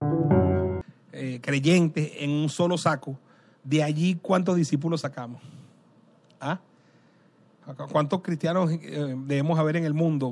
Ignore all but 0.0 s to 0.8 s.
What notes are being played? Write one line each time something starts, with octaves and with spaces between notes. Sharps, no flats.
D3
E3
D3
F#2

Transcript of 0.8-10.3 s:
eh, creyentes en un solo saco? De allí cuántos discípulos sacamos. ¿Ah? ¿Cuántos cristianos eh, debemos haber en el mundo?